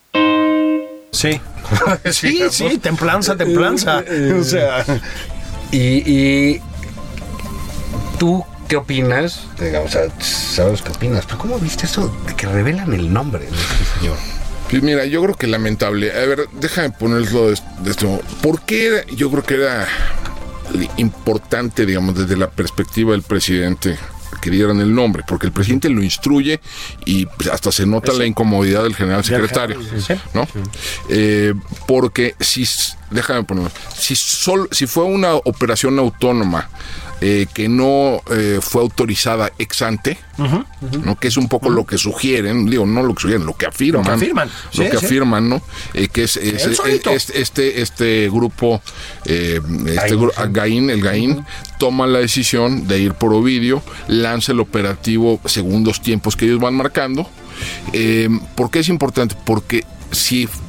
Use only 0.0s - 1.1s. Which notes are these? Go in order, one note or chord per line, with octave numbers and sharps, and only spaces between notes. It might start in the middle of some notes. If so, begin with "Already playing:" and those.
D#4 C5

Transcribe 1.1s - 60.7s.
Sí. Sí, sí, templanza, templanza. O sea, Y, y tú, ¿qué opinas? Digamos, sabes qué opinas, pero ¿cómo viste eso de que revelan el nombre de este señor? Pues mira, yo creo que lamentable. A ver, déjame ponerlo de, de esto. ¿Por qué era- yo creo que era importante, digamos, desde la perspectiva del presidente que dieran el nombre? Porque el presidente lo instruye y pues, hasta se nota la incomodidad del general secretario, sí. ¿no? Eh, porque si, déjame ponerlo, si, sol, si fue una operación autónoma eh, que no eh, fue autorizada ex ante, ¿no? que es un poco lo que sugieren, digo, no lo que sugieren, lo que afirman. Lo que afirman, Lo sí, que sí. afirman, ¿no? Eh, que es, este, este, grupo, eh, este gru-. Gaín, el Gaín, toma la decisión de ir por Ovidio, lanza el operativo según los tiempos que ellos van marcando. Eh, ¿Por qué es importante? Porque si,